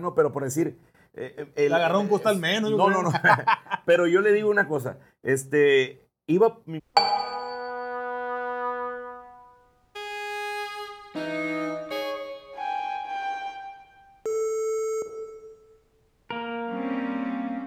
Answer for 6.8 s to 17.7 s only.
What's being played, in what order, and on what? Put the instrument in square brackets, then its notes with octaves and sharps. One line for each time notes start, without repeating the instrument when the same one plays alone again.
[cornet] B3 [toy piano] G#5
[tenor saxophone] G#4
[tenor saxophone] E3 [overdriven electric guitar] D#4
[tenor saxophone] G#4 [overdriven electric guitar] C#5
[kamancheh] G5 G#5
G5
[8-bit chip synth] A4
[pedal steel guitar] A#3 A#4
[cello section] G3 C4 C#4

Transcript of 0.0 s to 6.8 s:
¿no? Pero por decir. Eh, eh, el, le agarró un costal menos. No, no, no. Pero yo le digo una cosa. Este, iba mi